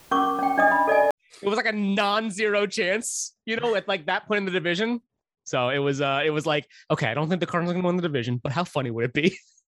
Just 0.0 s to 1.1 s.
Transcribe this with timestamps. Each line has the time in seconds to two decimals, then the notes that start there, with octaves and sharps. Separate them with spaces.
0.11 C#4 A#4 C#6 D6
0.39 C#4 G5
0.58 D4 D#5 D#6
0.72 B5
0.88 A4 D5 D#5 G#5